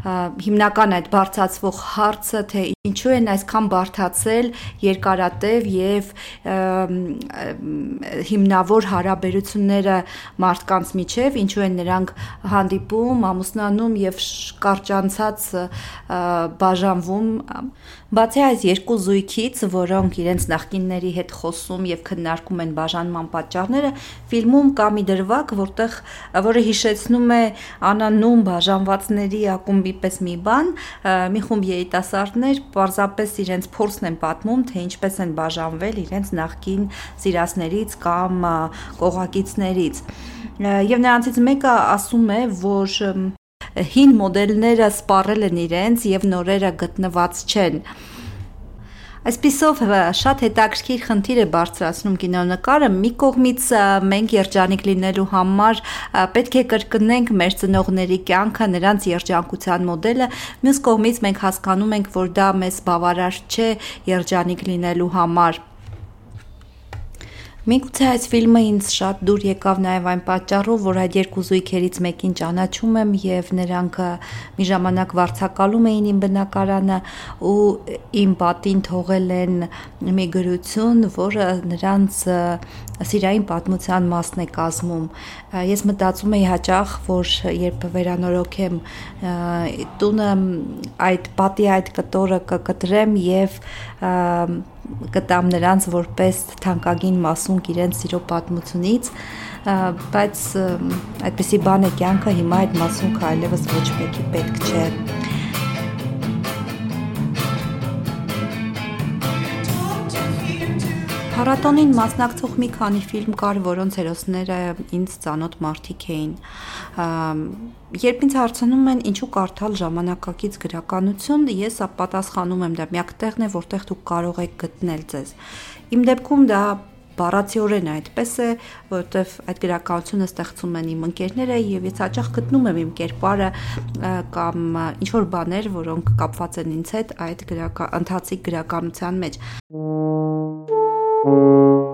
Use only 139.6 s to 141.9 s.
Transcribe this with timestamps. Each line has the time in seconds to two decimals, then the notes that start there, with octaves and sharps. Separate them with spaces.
139.73 D#3
140.70 A4
141.25 C#3